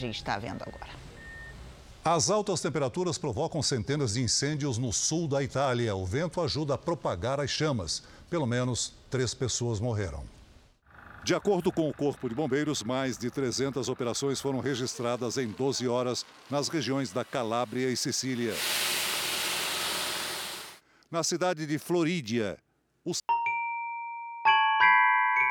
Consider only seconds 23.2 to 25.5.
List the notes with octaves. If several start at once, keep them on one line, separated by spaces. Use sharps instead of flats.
A#5
D7
A5 C#6 G#6 D7 F#7
B5 G6 G#6 B6 C7 D7
C#7 D7